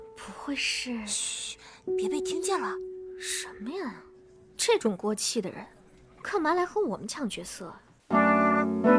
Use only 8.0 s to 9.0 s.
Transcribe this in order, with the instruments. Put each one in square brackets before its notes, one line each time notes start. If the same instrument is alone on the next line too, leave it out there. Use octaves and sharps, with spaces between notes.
[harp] F#2 A3 C#4 [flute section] D4
[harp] A3 B3 D4 [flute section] A4 B4